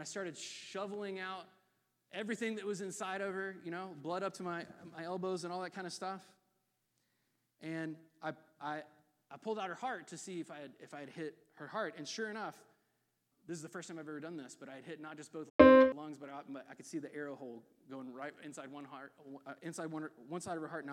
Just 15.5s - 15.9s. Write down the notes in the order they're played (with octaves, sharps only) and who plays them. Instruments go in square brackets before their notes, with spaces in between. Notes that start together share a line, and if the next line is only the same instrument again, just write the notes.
[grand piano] C4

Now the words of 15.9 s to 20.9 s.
lungs, but I, I could see the arrow hole going right inside one heart, uh, inside one, one side of her heart and